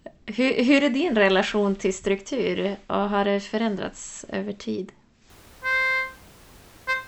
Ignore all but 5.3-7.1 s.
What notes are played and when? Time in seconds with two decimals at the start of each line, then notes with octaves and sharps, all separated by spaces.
5.64 C5
6.88 C5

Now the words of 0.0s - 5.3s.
Hur, hur är din relation till struktur och har det förändrats över tid?